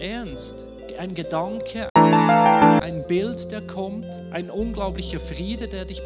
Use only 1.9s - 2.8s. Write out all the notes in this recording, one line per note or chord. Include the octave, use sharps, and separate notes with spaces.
E3 A3 D4 A#5
A5
F5
G5
E3 A3 D4 A5